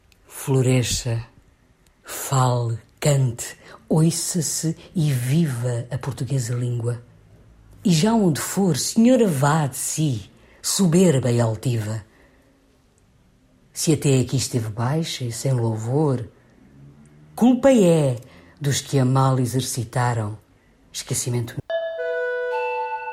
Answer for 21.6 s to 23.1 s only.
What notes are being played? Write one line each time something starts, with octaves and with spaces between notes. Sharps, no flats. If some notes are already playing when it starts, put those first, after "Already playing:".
E5
B4
A5